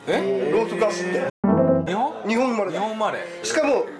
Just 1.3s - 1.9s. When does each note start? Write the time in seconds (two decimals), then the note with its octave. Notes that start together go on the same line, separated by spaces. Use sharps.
1.44 G3
1.47 F#2 E3 A3
1.57 C4
1.68 C4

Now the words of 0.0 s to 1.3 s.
え？ローソク足って。